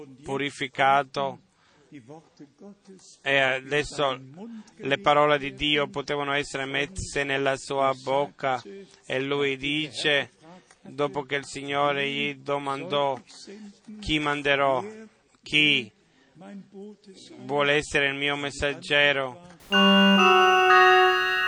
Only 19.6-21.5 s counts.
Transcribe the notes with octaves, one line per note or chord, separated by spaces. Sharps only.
G3 C#6 F#6 F7
F#4 D#6 E6 E7
D#6 G#6 A#6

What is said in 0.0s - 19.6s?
purificato e adesso le parole di Dio potevano essere messe nella sua bocca e lui dice, dopo che il Signore gli domandò chi manderò, chi? Vuole essere il mio messaggero?